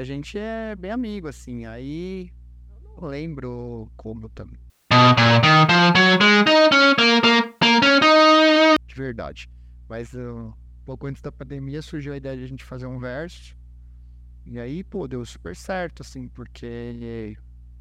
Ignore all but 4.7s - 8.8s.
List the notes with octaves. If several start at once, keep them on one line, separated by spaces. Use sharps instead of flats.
B2
A#2
D#3
F3
F#3
G#3
D#4
C#4
A#3
A#3
A#3
C#4
D#4